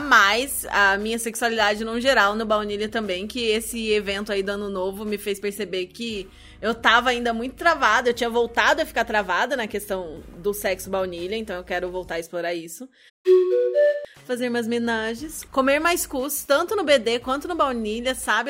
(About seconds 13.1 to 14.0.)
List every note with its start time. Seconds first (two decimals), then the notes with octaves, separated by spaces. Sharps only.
13.26 F#4
13.51 B4
13.74 D5